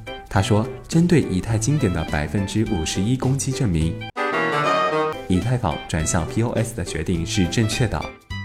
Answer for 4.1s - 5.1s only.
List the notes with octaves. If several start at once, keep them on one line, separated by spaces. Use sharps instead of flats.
B3 D4 G4 G#4
B2 E3 A#3 C#4
D3
F#2 D#5
D#3